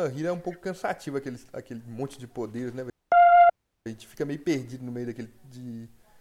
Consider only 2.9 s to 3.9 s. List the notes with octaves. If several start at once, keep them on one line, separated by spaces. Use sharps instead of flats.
F5